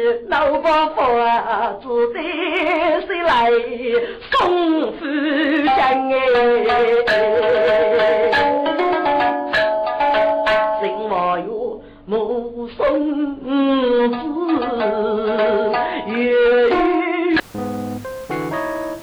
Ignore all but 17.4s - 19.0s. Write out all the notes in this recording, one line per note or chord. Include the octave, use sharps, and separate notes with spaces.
G#2 B3
C5
D3 E3 F#4 F#5 C7
D#4 E4 C#5 D#5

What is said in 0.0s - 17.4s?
老伯伯只得谁来送夫家哎？目送子月月